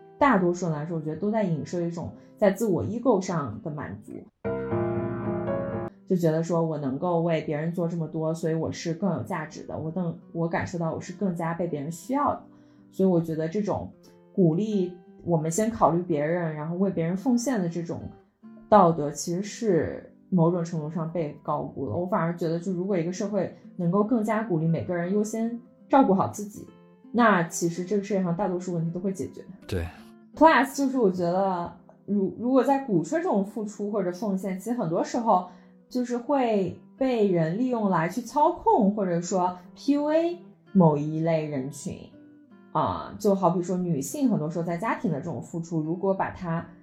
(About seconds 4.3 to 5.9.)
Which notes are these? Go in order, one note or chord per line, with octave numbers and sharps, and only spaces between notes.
C2 A#4
A#2 F3 G#3
C2
A#2 F3 G#3
C2 C#5
A#2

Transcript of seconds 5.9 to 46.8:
就觉得说我能够为别人做这么多，所以我是更有价值的，我更我感受到我是更加被别人需要的。所以我觉得这种鼓励。我们先考虑别人，然后为别人奉献的这种道德，其实是某种程度上被高估了。我反而觉得，就如果一个社会能够更加鼓励每个人优先照顾好自己，那其实这个世界上大多数问题都会解决。对，Plus 就是我觉得，如如果在鼓吹这种付出或者奉献，其实很多时候 就是会被人利用来去操控，或者说 PUA 某一类人群。啊，就好比说女性很多时候在家庭的这种付出，如果把它